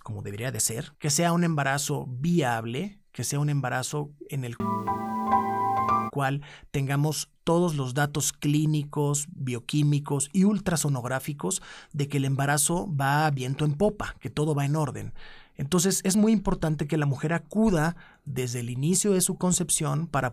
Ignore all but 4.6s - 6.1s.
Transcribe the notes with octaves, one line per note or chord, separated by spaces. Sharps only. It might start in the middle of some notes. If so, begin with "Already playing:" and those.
Already playing: A2 G3 B5 D6
G5 B5
C6
G5 B5
C6
D6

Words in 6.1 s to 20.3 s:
cual tengamos todos los datos clínicos, bioquímicos y ultrasonográficos de que el embarazo va a viento en popa, que todo va en orden. Entonces es muy importante que la mujer acuda desde el inicio de su concepción para